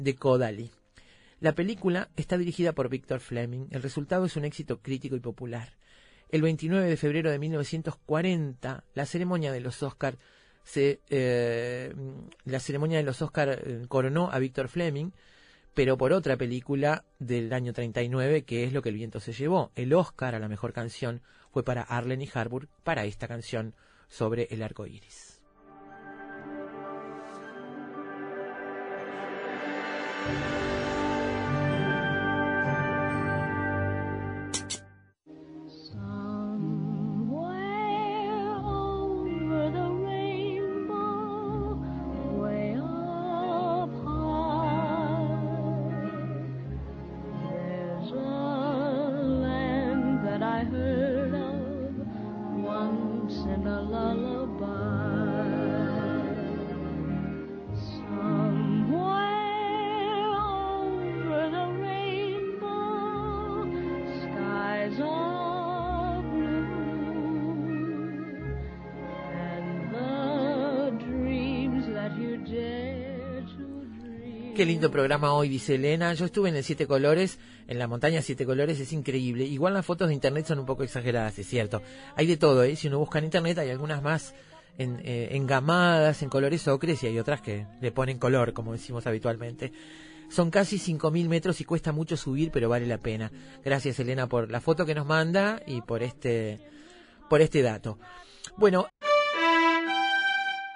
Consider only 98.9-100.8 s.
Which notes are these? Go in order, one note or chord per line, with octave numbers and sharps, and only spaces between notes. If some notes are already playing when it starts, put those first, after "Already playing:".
D5
E4
G5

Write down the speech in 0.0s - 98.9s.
de Kodali. La película está dirigida por Victor Fleming. El resultado es un éxito crítico y popular. El 29 de febrero de 1940, la ceremonia de los Oscar se, eh, la ceremonia de los Oscar eh, coronó a Victor Fleming, pero por otra película del año 39, que es lo que el viento se llevó. El Oscar a la mejor canción fue para Arlen y Harburg para esta canción sobre el arco iris. Qué lindo programa hoy, dice Elena. Yo estuve en el Siete Colores, en la montaña Siete Colores, es increíble. Igual las fotos de internet son un poco exageradas, es cierto. Hay de todo, ¿eh? Si uno busca en internet hay algunas más en, eh, engamadas, en colores ocres, y hay otras que le ponen color, como decimos habitualmente. Son casi 5.000 metros y cuesta mucho subir, pero vale la pena. Gracias, Elena, por la foto que nos manda y por este, por este dato. Bueno,